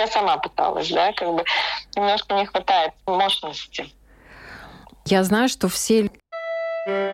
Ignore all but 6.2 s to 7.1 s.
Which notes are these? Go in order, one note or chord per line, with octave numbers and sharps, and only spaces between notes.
E5
G3